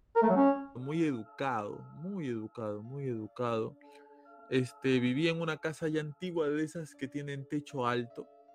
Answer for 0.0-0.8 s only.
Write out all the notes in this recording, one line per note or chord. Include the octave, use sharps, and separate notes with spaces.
A#4
A3
F#3
C#4